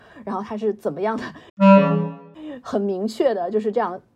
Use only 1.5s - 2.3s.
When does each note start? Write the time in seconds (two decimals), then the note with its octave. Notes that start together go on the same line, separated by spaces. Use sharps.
1.60 G3
1.75 C#3 E3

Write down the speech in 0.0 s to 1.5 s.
然后它是怎么样的